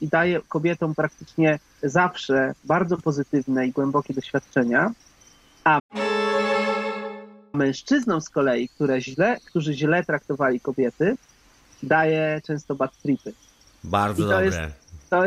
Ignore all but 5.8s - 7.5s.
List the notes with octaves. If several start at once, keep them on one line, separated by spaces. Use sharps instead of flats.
G#3 G#4 A4 C#5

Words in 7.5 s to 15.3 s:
mężczyznom z kolei, które źle, którzy źle traktowali kobiety, daje często bad tripy. Bardzo dobre. jest- To